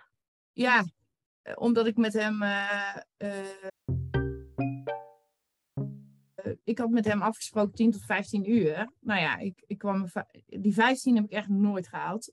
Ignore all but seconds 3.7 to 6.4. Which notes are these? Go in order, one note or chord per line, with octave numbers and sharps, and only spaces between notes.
F2 C3
C#2 C3 C#4 G4 A#4 G6
C3 C#4 F5 D#7
A#4 D5 G5 A5
C#3 G#3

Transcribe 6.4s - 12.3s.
ik had met hem afgesproken 10 tot 15 uur. Nou ja, ik, ik kwam, die 15 heb ik echt nooit gehaald.